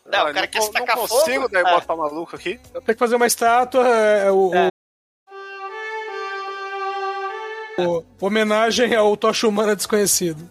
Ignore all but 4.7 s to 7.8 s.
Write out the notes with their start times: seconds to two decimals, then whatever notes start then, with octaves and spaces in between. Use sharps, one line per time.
5.30 G4
5.71 A4
6.10 G4
6.51 G4
7.31 A4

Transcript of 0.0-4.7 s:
Não, Ah, o cara que não, se não consigo fogo. dar é. ibope pra maluco aqui. Eu tenho que fazer uma estátua, é, o,